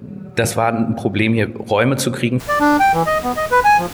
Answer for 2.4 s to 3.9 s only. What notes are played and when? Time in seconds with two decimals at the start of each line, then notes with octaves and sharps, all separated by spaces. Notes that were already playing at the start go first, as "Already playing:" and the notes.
2.48 D5
2.60 D4
2.80 G5
2.93 E3
3.06 D#5
3.23 B3
3.37 D#5
3.51 B4
3.65 G#5
3.78 F3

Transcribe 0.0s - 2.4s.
das war ein Problem, hier Räume zu kriegen